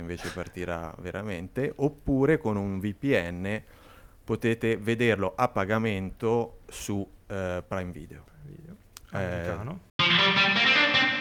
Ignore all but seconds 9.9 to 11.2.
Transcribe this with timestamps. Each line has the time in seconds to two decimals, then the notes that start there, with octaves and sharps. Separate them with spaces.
10.00 F3
10.19 G3
10.37 G3
10.56 A#3
10.66 C4
10.75 D4
10.94 C4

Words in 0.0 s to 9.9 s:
invece partirà veramente oppure con un VPN potete vederlo a pagamento su eh, Prime Video. Americano.